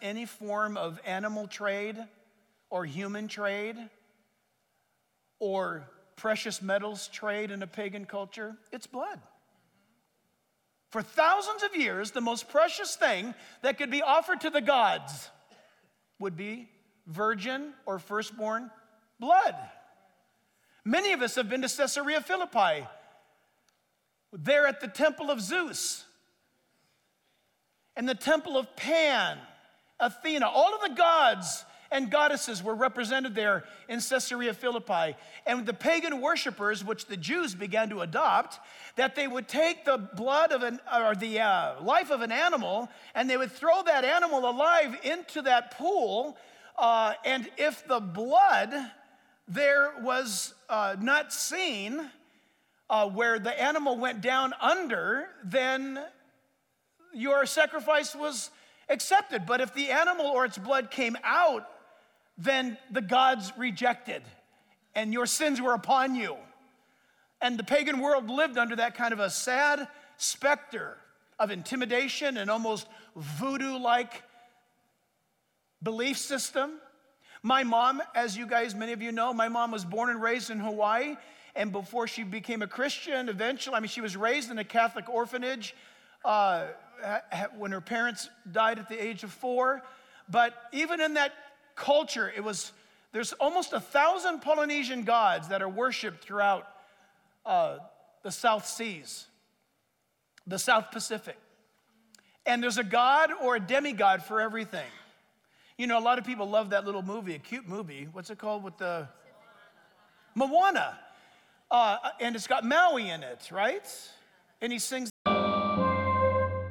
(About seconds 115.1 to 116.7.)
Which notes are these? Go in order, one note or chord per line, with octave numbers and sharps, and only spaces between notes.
F2 G#2 G3 D6
F#2 C5